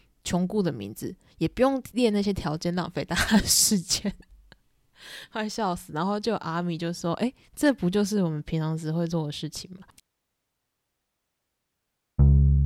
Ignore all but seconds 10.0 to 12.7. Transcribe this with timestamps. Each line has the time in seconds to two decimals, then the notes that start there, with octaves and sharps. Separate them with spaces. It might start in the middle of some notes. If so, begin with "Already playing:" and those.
12.19 C#2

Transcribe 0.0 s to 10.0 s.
穷顾的名字，也不用列那些条件，浪费大家的时间，快笑死！然后就阿米就说：“哎，这不就是我们平常时会做的事情吗？”